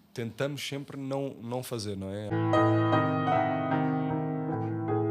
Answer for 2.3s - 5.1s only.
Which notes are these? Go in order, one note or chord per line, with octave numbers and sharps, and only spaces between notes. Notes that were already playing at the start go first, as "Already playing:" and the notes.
Already playing: A2 E3
A2 E3 D#5
C3 D#3 D#5
F#5
C3 D#3 E5
C3 D#3
C3 D#3
A2 E3
A2 E3 G#4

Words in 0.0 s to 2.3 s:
tentamos sempre não, não fazer, não é?